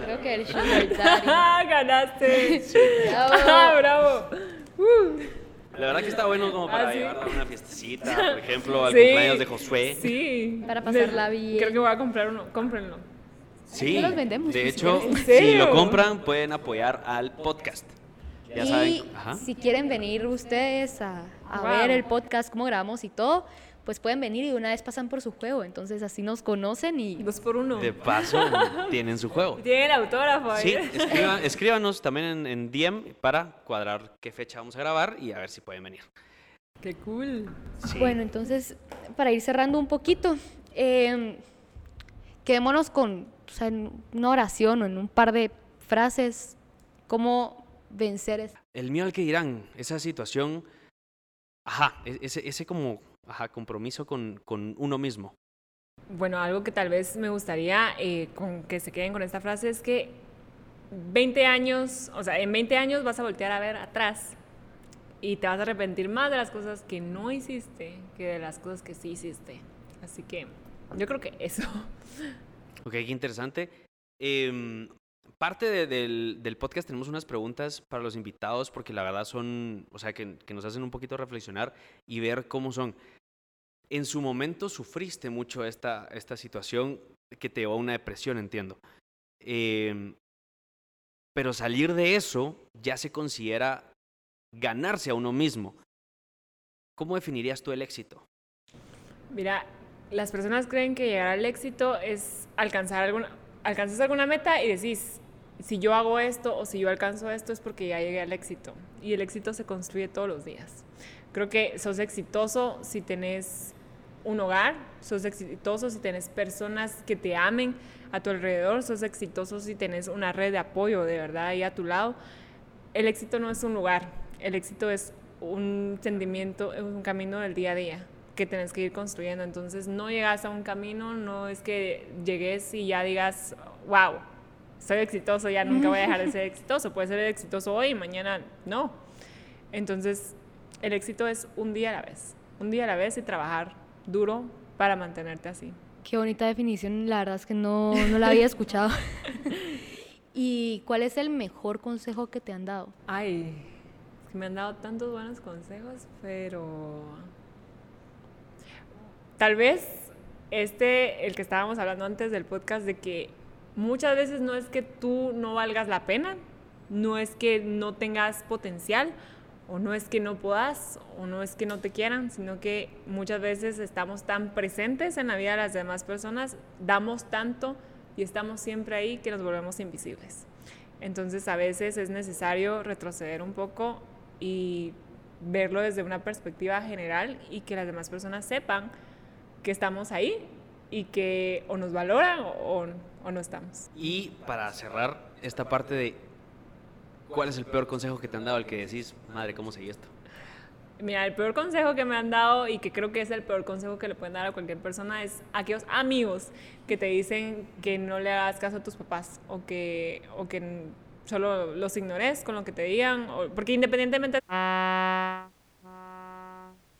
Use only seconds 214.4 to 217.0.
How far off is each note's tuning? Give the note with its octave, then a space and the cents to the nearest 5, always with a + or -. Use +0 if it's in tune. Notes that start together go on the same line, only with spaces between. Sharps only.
F#3 +10
F#3 +0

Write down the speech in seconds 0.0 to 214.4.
creo que el Sugar Daddy. ¡Ganaste! Bravo. ¡Ah, bravo! Uh. La verdad que está bueno como para Ah, ¿sí? llevar a una fiestecita, por ejemplo, al Sí. cumpleaños de Josué. Sí. Para pasarla bien. Creo que voy a comprar uno. Cómprenlo. Sí, No los vendemos, de hecho, quieren. ¿En si lo compran pueden apoyar al podcast. Ya y saben, ajá. si quieren venir ustedes a, a Wow. ver el podcast, cómo grabamos y todo, pues pueden venir y de una vez pasan por su juego. Entonces así nos conocen y Dos por uno. De paso, tienen su juego. Tiene el autógrafo ahí. Sí, escriba- escríbanos también en, en DM para cuadrar qué fecha vamos a grabar y a ver si pueden venir. Qué cool. Sí. Bueno, entonces, para ir cerrando un poquito, eh, quedémonos con o sea, en una oración o en un par de frases, cómo vencer es- El mío al que dirán, esa situación, ajá, e- ese, ese como, ajá, compromiso con, con uno mismo. Bueno, algo que tal vez me gustaría eh, con que se queden con esta frase es que 20 años, o sea, en 20 años vas a voltear a ver atrás y te vas a arrepentir más de las cosas que no hiciste que de las cosas que sí hiciste. Así que yo creo que eso. Ok, qué interesante. Em, parte de- del, del podcast tenemos unas preguntas para los invitados porque la verdad son, o sea, que, que nos hacen un poquito reflexionar y ver cómo son. En su momento sufriste mucho esta, esta situación que te llevó a una depresión, entiendo. Em, pero salir de eso ya se considera ganarse a uno mismo. ¿Cómo definirías tú el éxito? Mira, las personas creen que llegar al éxito es alcanzar alguna, alcanzas alguna meta y decís, si yo hago esto o si yo alcanzo esto es porque ya llegué al éxito. Y el éxito se construye todos los días. Creo que sos exitoso si tenés un hogar, sos exitoso si tenés personas que te amen a tu alrededor, sos exitoso si tenés una red de apoyo de verdad ahí a tu lado. El éxito no es un lugar, el éxito es un sentimiento, es un camino del día a día que tenés que ir construyendo. Entonces no llegas a un camino, no es que llegues y ya digas, wow, soy exitoso, ya nunca voy a dejar de ser exitoso. Puede ser exitoso hoy mañana no. Entonces el éxito es un día a la vez, un día a la vez y trabajar duro para mantenerte así. Qué bonita definición, la verdad es que no, no la había escuchado. ¿Y cuál es el mejor consejo que te han dado? Ay, es que me han dado tantos buenos consejos, pero tal vez este, el que estábamos hablando antes del podcast, de que muchas veces no es que tú no valgas la pena, no es que no tengas potencial, o no es que no puedas, o no es que no te quieran, sino que muchas veces estamos tan presentes en la vida de las demás personas, damos tanto y estamos siempre ahí que nos volvemos invisibles. Entonces a veces es necesario retroceder un poco y verlo desde una perspectiva general y que las demás personas sepan que estamos ahí y que o nos valoran o, o no estamos. Y para cerrar esta parte de ¿Cuál es el peor consejo que te han dado el que decís, madre, ¿cómo seguí esto? Mira, el peor consejo que me han dado y que creo que es el peor consejo que le pueden dar a cualquier persona es aquellos amigos que te dicen que no le hagas caso a tus papás o que, o que solo los ignores con lo que te digan, porque independientemente